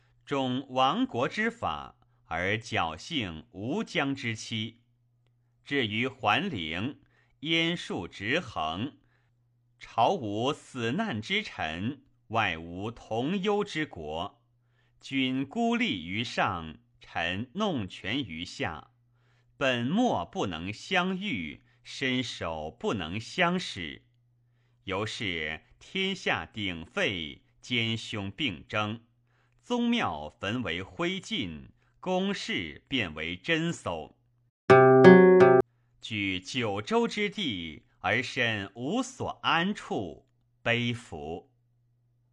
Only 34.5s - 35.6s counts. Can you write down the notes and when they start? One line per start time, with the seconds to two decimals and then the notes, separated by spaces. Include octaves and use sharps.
34.70 C3
35.04 F#3
35.40 C3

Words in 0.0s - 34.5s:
重亡国之法，而侥幸吴江之期。至于桓灵，燕数直衡，朝无死难之臣，外无同忧之国。君孤立于上，臣弄权于下，本末不能相遇，身手不能相使。由是天下鼎沸，奸凶并争，宗庙焚为灰烬，宫室变为真叟。